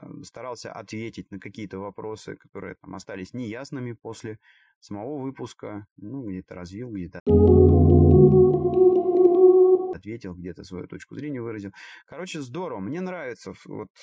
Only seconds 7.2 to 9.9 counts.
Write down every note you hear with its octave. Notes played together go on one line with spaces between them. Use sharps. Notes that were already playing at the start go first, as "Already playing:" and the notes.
F2 D3 G#3 B3 G#4
F#4
F4
F4
F#4
F#4
F4
F#4
F4
F#4
F4
F#4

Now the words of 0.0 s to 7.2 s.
а, старался ответить на какие-то вопросы, которые там остались неясными после самого выпуска. Ну, где-то развил, где-то